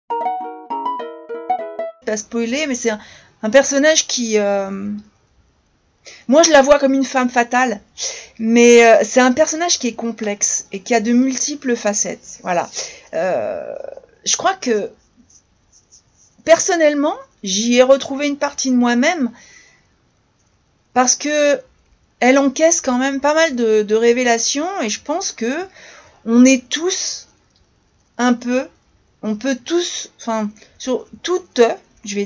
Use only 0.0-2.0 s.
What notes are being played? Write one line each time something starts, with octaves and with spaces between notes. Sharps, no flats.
D#4 A#4 A#5
E5
F#5
D#4 F#4 A#4
C#4 E4 G#4 A#5
B5
E4 A#4 D#5
A#4
E4
F#5
E4 G#4 B4 E5
E5